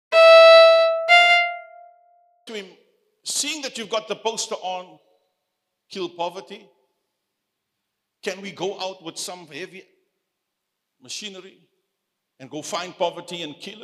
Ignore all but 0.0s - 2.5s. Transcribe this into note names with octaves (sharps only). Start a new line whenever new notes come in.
E5
F5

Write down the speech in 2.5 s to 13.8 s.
to him, Seeing that you've got the poster on, kill poverty, can we go out with some heavy machinery and go find poverty and kill